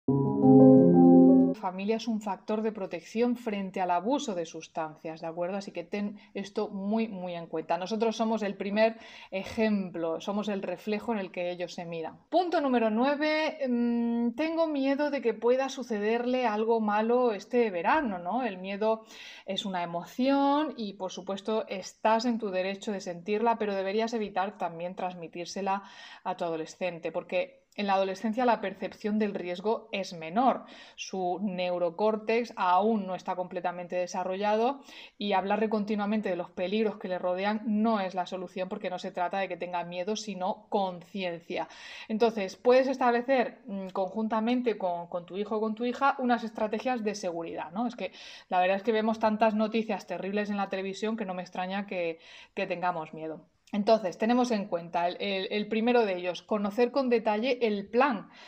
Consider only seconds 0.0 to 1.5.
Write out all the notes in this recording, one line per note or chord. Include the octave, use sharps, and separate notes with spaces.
C#3
G#3
C4
C5
F3
C4
G4
C#5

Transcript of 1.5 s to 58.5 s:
familia es un factor de protección frente al abuso de sustancias, ¿de acuerdo? Así que ten esto muy, muy en cuenta. Nosotros somos el primer ejemplo, somos el reflejo en el que ellos se miran. Punto número 9. Mm, tengo miedo de que pueda sucederle algo malo este verano, ¿no? El miedo es una emoción y, por supuesto, estás en tu derecho de sentirla, pero deberías evitar también transmitírsela a tu adolescente, porque en la adolescencia la percepción del riesgo es menor, su neurocórtex aún no está completamente desarrollado y hablarle continuamente de los peligros que le rodean no es la solución porque no se trata de que tenga miedo, sino conciencia. Entonces, puedes establecer mm, conjuntamente con, tu hijo o con tu hija unas estrategias de seguridad. ¿no? Es que la verdad es que vemos tantas noticias terribles en la televisión que no me extraña que tengamos miedo. Entonces, tenemos en cuenta el, primero de ellos, conocer con detalle el plan